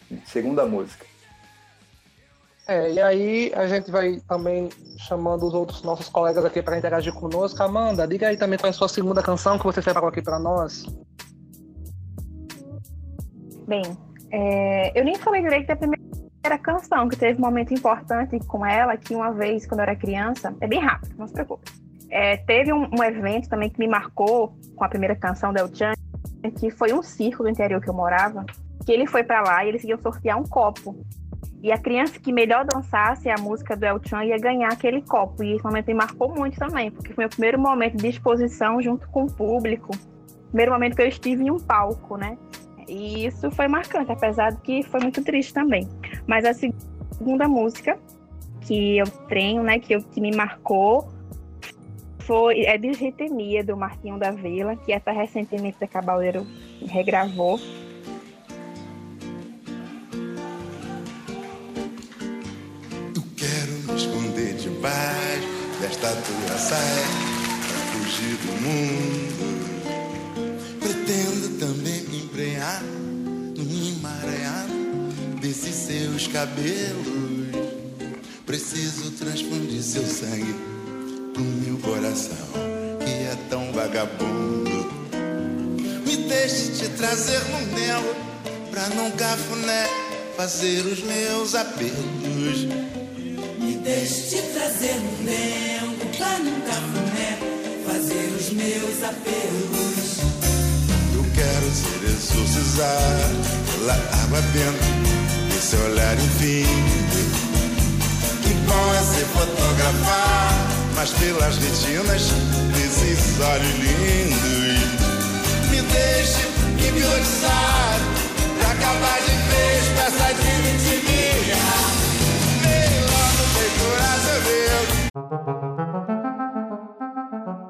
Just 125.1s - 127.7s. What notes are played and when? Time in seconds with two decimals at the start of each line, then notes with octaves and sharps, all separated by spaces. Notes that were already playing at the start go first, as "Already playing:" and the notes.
125.16 C#3
125.31 D#3
125.47 C#3
125.62 C#3
125.78 E3
125.93 F#3
126.08 A3
126.24 C4
126.39 C4
126.55 A3
126.70 G#3
127.00 C4
127.16 C4
127.32 A3
127.46 F#3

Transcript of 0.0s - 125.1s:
segunda música. É, e aí a gente vai também chamando os outros nossos colegas aqui para interagir conosco. Amanda, diga aí também qual é a sua segunda canção que você separou aqui para nós. Bem, é, eu nem falei direito da primeira canção, que teve um momento importante com ela, que uma vez, quando eu era criança, é bem rápido, não se preocupe. É, teve um, um evento também que me marcou com a primeira canção da El Chan, que foi um circo do interior que eu morava, que ele foi para lá e eles iam sortear um copo. E a criança que melhor dançasse a música do El Chan ia ganhar aquele copo. E esse momento me marcou muito também, porque foi meu primeiro momento de exposição junto com o público. Primeiro momento que eu estive em um palco, né? E isso foi marcante, apesar de que foi muito triste também. Mas a segunda música que eu tenho, né, que, eu, que me marcou, foi é Desritmia, do Martinho da Vila, que até recentemente a Cabaleiro regravou. Eu quero me esconder debaixo desta tua saia pra fugir do mundo. Pretendo também me embrenhar num emaranhado desses seus cabelos. Preciso transfundir seu sangue pro meu coração que é tão vagabundo. Me deixe te trazer no mel pra num cafuné fazer os meus apelos. Me deixe te trazer no nego pra num cafuné fazer os meus apelos. Quero ser exorcizado pela água benta desse olhar infinito. Que bom é se fotografar mas pelas retinas desses olhos lindos. Me deixe hipnotizar pra acabar de vez com essa divitimia. Vem logo, feito Azevedo,